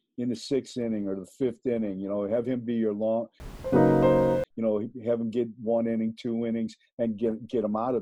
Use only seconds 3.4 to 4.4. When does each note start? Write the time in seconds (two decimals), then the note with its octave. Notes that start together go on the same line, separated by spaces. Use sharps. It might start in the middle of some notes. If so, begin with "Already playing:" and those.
3.64 C5
3.72 C#3 F#3 A#3 D#4 B4
4.03 C5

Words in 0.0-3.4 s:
in the sixth inning or the fifth inning. You know, have him be your long.